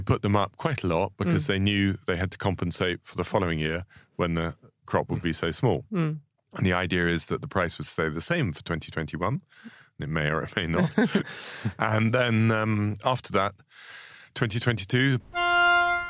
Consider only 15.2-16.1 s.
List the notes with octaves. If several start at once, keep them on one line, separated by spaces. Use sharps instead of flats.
F4 F5